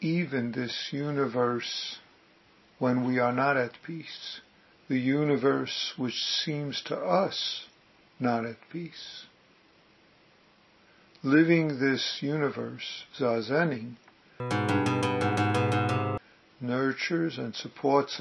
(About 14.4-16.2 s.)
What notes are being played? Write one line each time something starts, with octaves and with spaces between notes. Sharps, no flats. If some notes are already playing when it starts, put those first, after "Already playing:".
Already playing: B2
G#2
G2
B2
B2
G#2
G#2
B2
G#2
C3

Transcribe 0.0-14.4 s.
even this universe when we are not at peace, the universe which seems to us not at peace. Living this universe, zazening,